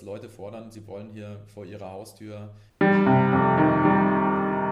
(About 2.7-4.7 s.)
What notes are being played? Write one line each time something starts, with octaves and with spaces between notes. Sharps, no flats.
G3
C3
F2
D#3
G3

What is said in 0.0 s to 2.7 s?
Leute fordern, sie wollen hier vor ihrer Haustür